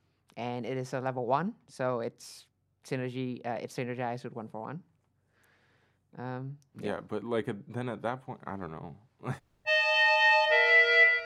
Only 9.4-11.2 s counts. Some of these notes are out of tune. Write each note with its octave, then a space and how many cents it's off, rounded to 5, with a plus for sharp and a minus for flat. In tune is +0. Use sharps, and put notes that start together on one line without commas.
D#5 -15 A5 -10
A#4 +20 E5 +5